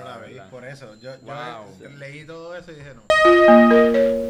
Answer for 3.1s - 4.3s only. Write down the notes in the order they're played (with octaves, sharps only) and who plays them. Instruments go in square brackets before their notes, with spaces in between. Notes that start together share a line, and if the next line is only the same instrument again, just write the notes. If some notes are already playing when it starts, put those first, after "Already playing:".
Already playing: [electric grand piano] D#5
[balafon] F4
A#3
A#4
C#5